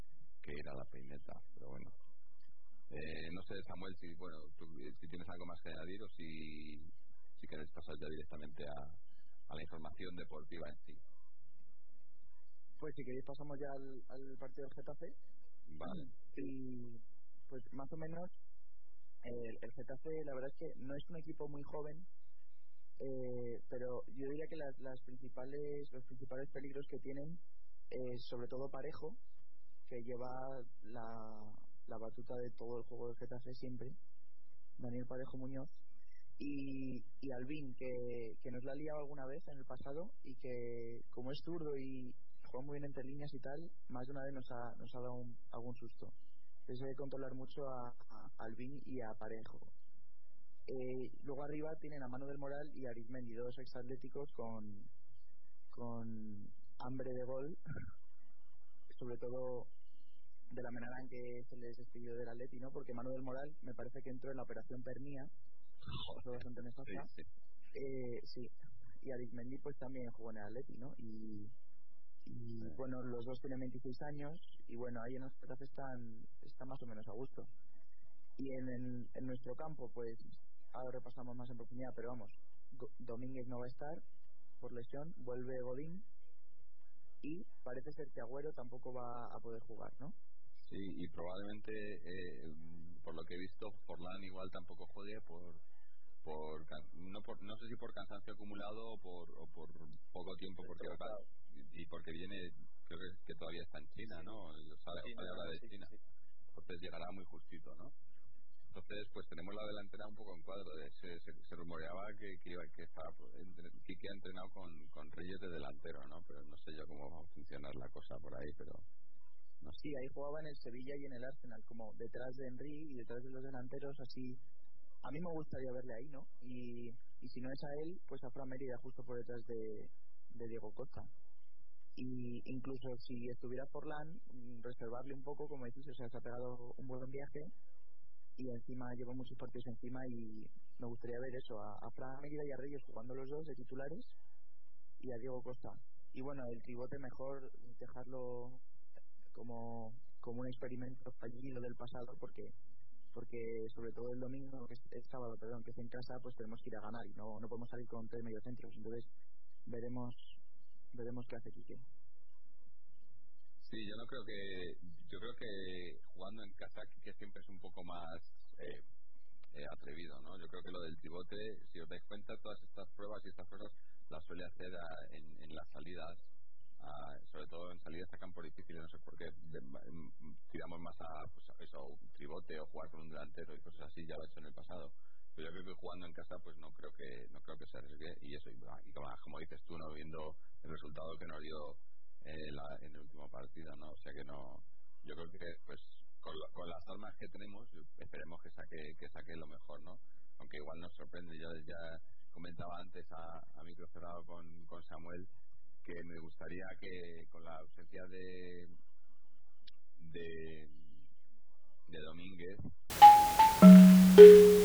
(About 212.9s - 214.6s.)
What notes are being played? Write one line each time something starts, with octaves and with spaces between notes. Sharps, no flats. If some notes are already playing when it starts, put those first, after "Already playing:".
G#5
A5
F#3
G#4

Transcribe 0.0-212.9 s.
que ir a la peineta pero bueno. Eh, no sé Samuel si bueno tú, si tienes algo más que añadir o si si quieres pasar ya directamente a, a la información deportiva en sí pues si queréis pasamos ya al, al partido del Getafe. Vale. Y pues más o menos el, el Getafe la verdad es que no es un equipo muy joven eh, pero yo diría que las, las principales los principales peligros que tienen es sobre todo Parejo que lleva la, la batuta de todo el juego de Getafe siempre Daniel Parejo Muñoz y, y Albín que, que nos la ha liado alguna vez en el pasado y que como es zurdo y juega muy bien entre líneas y tal más de una vez nos ha, nos ha dado algún susto. Entonces hay que controlar mucho a, a y a Parejo. Eh, luego arriba tienen a Mano del Moral y a Arizmendi, dos exatléticos con, con hambre de gol, sobre todo de la manera en que se les despidió del Atleti, ¿no? Porque Mano del Moral me parece que entró en la operación Pernía, bastante sí, Eh, sí, y Arizmendi pues también jugó en el Atleti, ¿no? Y, y bueno, los dos tienen 26 años y bueno, ahí en los están, están más o menos a gusto. Y en, en nuestro campo, pues ahora repasamos más en profundidad, pero vamos, Domínguez no va a estar por lesión, vuelve Godín y parece ser que Agüero tampoco va a poder jugar, ¿no? Sí, y probablemente, eh, por lo que he visto, Forlán igual tampoco juegue por, por no, por, no sé si por cansancio acumulado o por, o por poco tiempo, porque y porque viene, creo que, todavía está en China, ¿no? Sale, ahora de China. Entonces llegará muy justito, ¿no? Entonces, pues tenemos la delantera un poco en cuadro. Se, se, rumoreaba que, que, iba, que, estaba, ha entrenado con, con Reyes de delantero, ¿no? Pero no sé yo cómo va a funcionar la cosa por ahí, pero... No Sí, ahí jugaba en el Sevilla y en el Arsenal, como detrás de Henry y detrás de los delanteros, así... A mí me gustaría verle ahí, ¿no? Y, y si no es a él, pues a Fran Mérida justo por detrás de, Diego Costa y incluso si estuviera Forlán reservarle un poco como decís o sea se ha pegado un buen viaje y encima llevo muchos partidos encima y me gustaría ver eso, a, a Fran Mérida y a Reyes jugando los dos de titulares y a Diego Costa. Y bueno, el tribote mejor dejarlo como, como un experimento fallido del pasado porque porque sobre todo el domingo, que es el sábado, perdón, que es en casa, pues tenemos que ir a ganar y no, no podemos salir con tres mediocentros. Entonces veremos veremos qué hace Quique. Sí, yo no creo que. Yo creo que jugando en casa, que siempre es un poco más eh, eh, atrevido, ¿no? Yo creo que lo del tribote, si os dais cuenta, todas estas pruebas y estas cosas las suele hacer en, las salidas, sobre todo en salidas a campo difíciles, no sé por qué tiramos más a pues, eso, un tribote o jugar con un delantero y cosas así, ya lo he hecho en el pasado. Pero yo creo que jugando en casa, pues no creo que no creo que se arriesgue y eso, y como, dices tú, no viendo el resultado que nos dio eh, la, en el último partido, ¿no? O sea que no, yo creo que pues con, con las armas que tenemos esperemos que saque que saque lo mejor, ¿no? Aunque igual nos sorprende, yo ya comentaba antes a, a micro cerrado con, con Samuel que me gustaría que con la ausencia de de, Domínguez